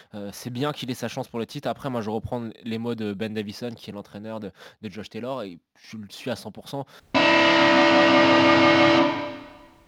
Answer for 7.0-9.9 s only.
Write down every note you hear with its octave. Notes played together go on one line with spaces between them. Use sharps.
D4 E4